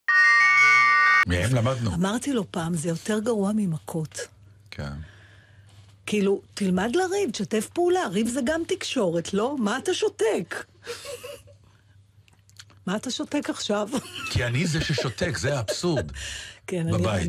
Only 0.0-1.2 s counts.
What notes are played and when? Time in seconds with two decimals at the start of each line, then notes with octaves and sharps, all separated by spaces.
0.08 D6 F#6 A#6
0.24 C7
0.40 C#7
0.56 D6 F#6 C#7
1.05 D#6 G6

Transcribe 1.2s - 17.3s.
מהם למדנו. אמרתי לו פעם, זה יותר גרוע ממכות. כן. כאילו, תלמד לריב, תשתף פעולה, ריב זה גם תקשורת, לא? מה אתה שותק? מה אתה שותק עכשיו? כי אני זה ששותק, זה האבסורד. כן, בבית.